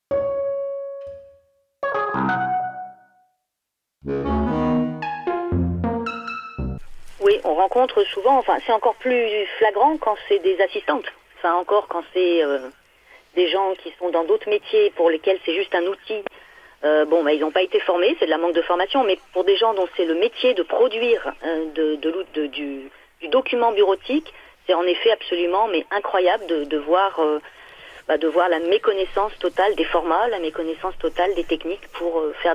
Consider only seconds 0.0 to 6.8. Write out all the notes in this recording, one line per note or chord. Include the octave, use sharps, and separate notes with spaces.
C#5
C#5
G#4
C2
F#5
C#2
D2 C#4
D#3 B3
G#5
F4
F2
A#3
E6
E6
C2